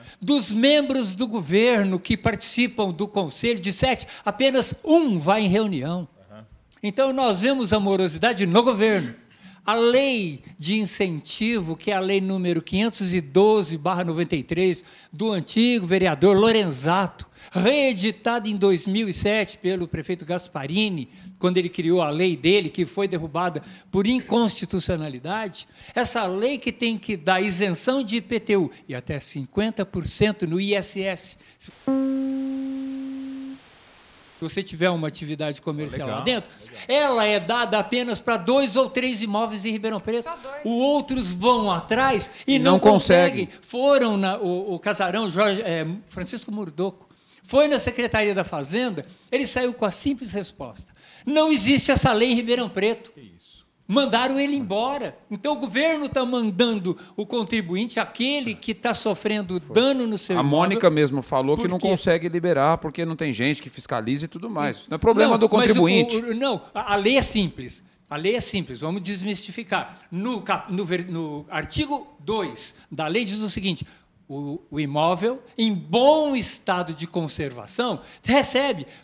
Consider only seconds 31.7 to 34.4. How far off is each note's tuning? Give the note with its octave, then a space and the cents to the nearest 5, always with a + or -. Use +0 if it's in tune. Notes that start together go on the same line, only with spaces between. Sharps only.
C4 +40